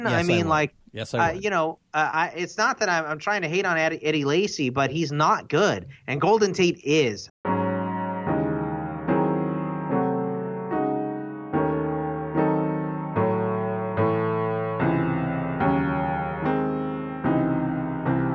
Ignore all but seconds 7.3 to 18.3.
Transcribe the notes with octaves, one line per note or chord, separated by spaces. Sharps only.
G#2 F#3 C#4
D#2 C#3 E3 G#3 D#4
D#3 F#3 C4 E4 G#4
C3 F#3 A3 C4 F#4
C#3 G#3 D#4 F#4
D#2 D#3 A3 C#4
D#3 F#3 C4 D#4 A4
A2 F#3 A3
A2 E3 A3
C#2 C3 E3 C4
D#2 C#3 F#3 C#4
D#3 G#3 C4
C#2 C3 E3 C4 D#4
C2 C3 E3 C4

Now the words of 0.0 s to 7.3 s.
Yes, I I mean, would. like, Yes, I uh, you know, uh, I, it's not that I'm, I'm trying to hate on Eddie, Eddie Lacy, but he's not good, and Golden Tate is.